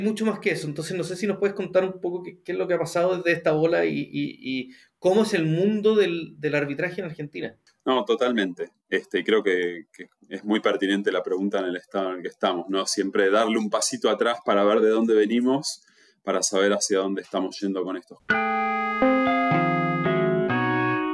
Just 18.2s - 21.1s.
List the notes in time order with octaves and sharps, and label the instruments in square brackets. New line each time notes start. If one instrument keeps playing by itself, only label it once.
[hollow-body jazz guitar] A3 [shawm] G#4 [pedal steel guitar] G5 F#6
[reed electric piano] C4
[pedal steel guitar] F5
[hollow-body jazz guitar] D#3 F3
[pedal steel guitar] G#3 F#4 E5
[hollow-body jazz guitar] B2 [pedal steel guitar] D#4 F#4 D#6 [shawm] C#5